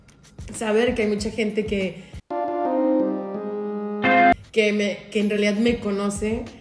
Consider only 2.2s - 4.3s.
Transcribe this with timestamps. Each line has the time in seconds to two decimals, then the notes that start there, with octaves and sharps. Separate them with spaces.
2.30 D4 F4
2.48 D4 F4
2.65 C4 D#4
3.00 G3
3.34 G#3
4.04 C4 F4 C5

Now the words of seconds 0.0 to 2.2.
saber que hay mucha gente que,